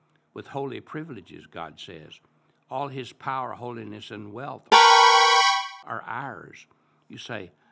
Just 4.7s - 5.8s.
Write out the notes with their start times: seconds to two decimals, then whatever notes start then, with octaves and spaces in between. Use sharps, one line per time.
4.72 A#4 B4 G5 A5 B5 C#6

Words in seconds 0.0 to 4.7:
with holy privileges, God says. All his power, holiness, and wealth